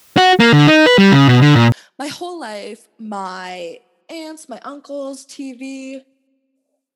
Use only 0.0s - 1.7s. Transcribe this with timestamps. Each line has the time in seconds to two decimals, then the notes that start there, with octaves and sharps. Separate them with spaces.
0.17 F#4
0.40 A#3
0.53 D3
0.67 D#4
0.86 B4
0.98 G3
1.12 C#3
1.28 B2
1.42 D3
1.55 A#2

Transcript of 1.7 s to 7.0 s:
My whole life, my aunts, my uncles, TV,